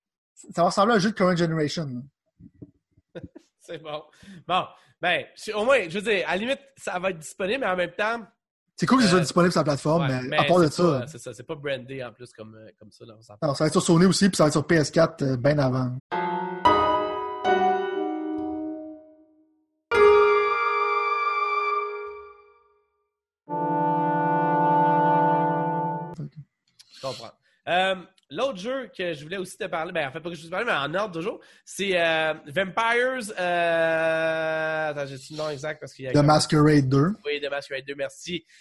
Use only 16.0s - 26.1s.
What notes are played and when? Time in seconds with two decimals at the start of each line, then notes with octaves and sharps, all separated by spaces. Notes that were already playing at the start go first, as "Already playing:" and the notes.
16.12 F3 F#3
16.65 D#4 F#4 G#4 B5 D#6
17.45 G3 F#4 G4 F#5
17.94 D#4
19.91 G#4 A#4 D6
23.49 D3 E3 F3 D4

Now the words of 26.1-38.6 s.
Je comprends. Euh, L'autre jeu que je voulais aussi te parler, ben en fait pas que je te parler, mais en ordre toujours, c'est euh, Vampires. Euh... Attends, j'ai le nom exact parce qu'il y a. The Masquerade 2. Oui, The Masquerade 2, merci.